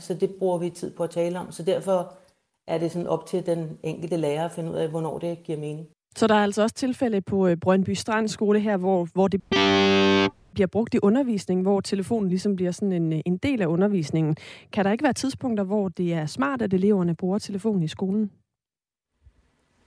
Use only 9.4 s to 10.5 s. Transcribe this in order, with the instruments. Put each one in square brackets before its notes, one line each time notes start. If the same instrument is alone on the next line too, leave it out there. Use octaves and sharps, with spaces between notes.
[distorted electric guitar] D4 G4